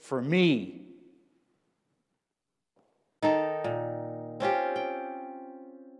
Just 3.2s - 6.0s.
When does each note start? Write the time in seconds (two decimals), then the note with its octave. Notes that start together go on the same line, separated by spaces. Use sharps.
3.22 D#3 D#4 A4
3.64 A#2
4.40 C4 C#4 F4 G4
4.76 G5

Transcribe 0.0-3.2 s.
for me.